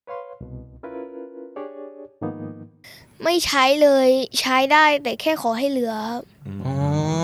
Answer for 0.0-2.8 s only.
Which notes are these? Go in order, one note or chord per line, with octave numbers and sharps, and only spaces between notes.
B4 C#5 F5 C6
C2 B2
C#4 E4 F4 A#4 B4
D4 G4 G#4 C#5 D5
G#2 D#3 F3 A#3 B3 D#4